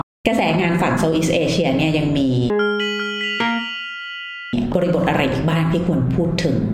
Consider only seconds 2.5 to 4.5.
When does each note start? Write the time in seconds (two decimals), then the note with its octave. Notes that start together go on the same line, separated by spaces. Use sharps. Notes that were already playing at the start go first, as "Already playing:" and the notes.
Already playing: G#3 G#4
2.59 F6
2.80 B6 D#7 F#7
3.00 F6
3.21 B6 F7
3.40 A#3 A#4 F6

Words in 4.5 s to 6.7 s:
บริบทอะไรอีกบ้างที่ควรพูดถึง